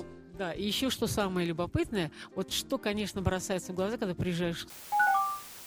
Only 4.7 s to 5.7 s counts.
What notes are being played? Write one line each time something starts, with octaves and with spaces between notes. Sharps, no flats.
G#5
F#6
G5
D6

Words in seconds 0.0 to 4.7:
что, да, и еще что самое любопытное, вот что, конечно, бросается в глаза, когда приезжаешь к